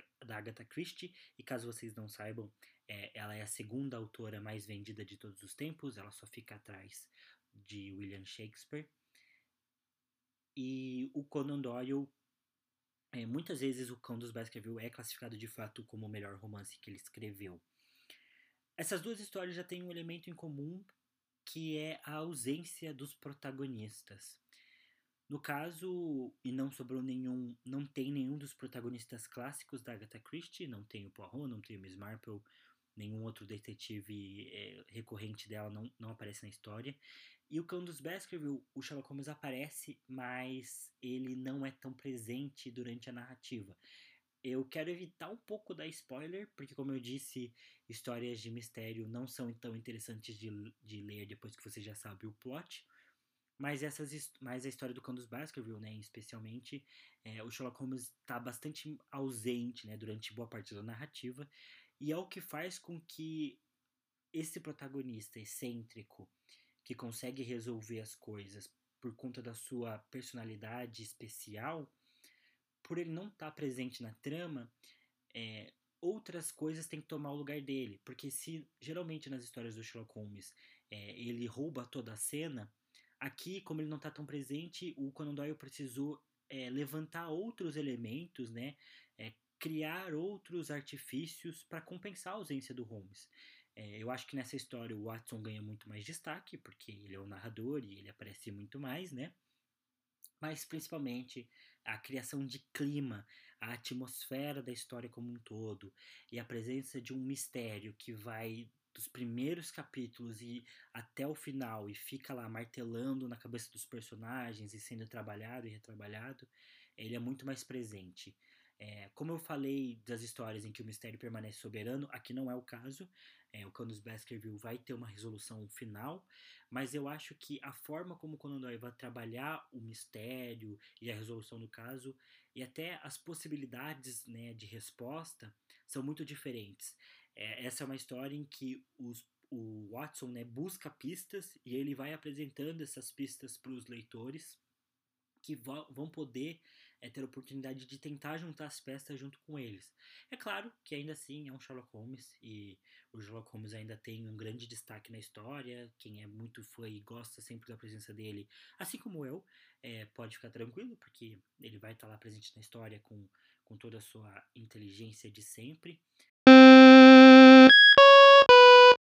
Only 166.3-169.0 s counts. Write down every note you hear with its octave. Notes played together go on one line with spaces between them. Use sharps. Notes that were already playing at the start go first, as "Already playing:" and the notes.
C4
G#6
C#5
B4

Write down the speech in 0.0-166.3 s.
da Agatha Christie, e caso vocês não saibam, é, ela é a segunda autora mais vendida de todos os tempos, ela só fica atrás de William Shakespeare. E o Conan Doyle é, muitas vezes o Cão dos Baskerville é classificado de fato como o melhor romance que ele escreveu. Essas duas histórias já têm um elemento em comum que é a ausência dos protagonistas. No caso, e não sobrou nenhum, não tem nenhum dos protagonistas clássicos da Agatha Christie, não tem o Poirot, não tem o Miss Marple, nenhum outro detetive é, recorrente dela não, não aparece na história. E o Cão dos Baskerville, o Sherlock Holmes aparece, mas ele não é tão presente durante a narrativa. Eu quero evitar um pouco da spoiler, porque, como eu disse, histórias de mistério não são tão interessantes de, de ler depois que você já sabe o plot. Mas, essas, mas a história do dos Baskerville, né, especialmente, é, o Sherlock Holmes está bastante ausente né, durante boa parte da narrativa, e é o que faz com que esse protagonista excêntrico, que consegue resolver as coisas por conta da sua personalidade especial, por ele não estar tá presente na trama, é, outras coisas têm que tomar o lugar dele. Porque se geralmente nas histórias do Sherlock Holmes é, ele rouba toda a cena, aqui, como ele não está tão presente, o Conan Doyle precisou é, levantar outros elementos, né? É, criar outros artifícios para compensar a ausência do Holmes. É, eu acho que nessa história o Watson ganha muito mais destaque, porque ele é o narrador e ele aparece muito mais, né? mas principalmente a criação de clima, a atmosfera da história como um todo e a presença de um mistério que vai dos primeiros capítulos e até o final e fica lá martelando na cabeça dos personagens e sendo trabalhado e retrabalhado, ele é muito mais presente. É, como eu falei das histórias em que o mistério permanece soberano, aqui não é o caso. É, o Canus Baskerville vai ter uma resolução final, mas eu acho que a forma como Conan Doyle vai trabalhar o mistério e a resolução do caso e até as possibilidades né, de resposta são muito diferentes. É, essa é uma história em que os o Watson né, busca pistas e ele vai apresentando essas pistas para os leitores que vão poder é, ter a oportunidade de tentar juntar as peças junto com eles. É claro que ainda assim é um Sherlock Holmes e o Sherlock Holmes ainda tem um grande destaque na história. Quem é muito fã e gosta sempre da presença dele, assim como eu, é, pode ficar tranquilo, porque ele vai estar lá presente na história com, com toda a sua inteligência de sempre.